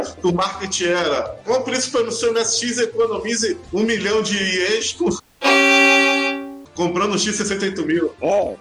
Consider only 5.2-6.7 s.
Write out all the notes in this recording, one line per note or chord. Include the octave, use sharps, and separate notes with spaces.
C#4 G4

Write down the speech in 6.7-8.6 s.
comprando um X68 mil. É.